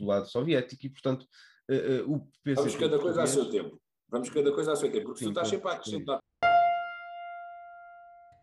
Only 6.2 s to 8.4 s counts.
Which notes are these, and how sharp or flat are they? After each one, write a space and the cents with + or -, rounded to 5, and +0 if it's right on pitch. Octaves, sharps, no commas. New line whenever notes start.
F5 -10